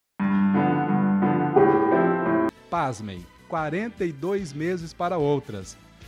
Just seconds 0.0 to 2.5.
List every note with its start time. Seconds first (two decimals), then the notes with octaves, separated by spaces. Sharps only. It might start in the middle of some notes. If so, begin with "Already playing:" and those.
0.20 G2
0.54 D3 F3 B3
0.89 G2
1.22 D3 F3 B3
1.56 A2 G4
1.91 F3 C4 E4
2.26 A2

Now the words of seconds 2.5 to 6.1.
pasmem, 42 meses para outras.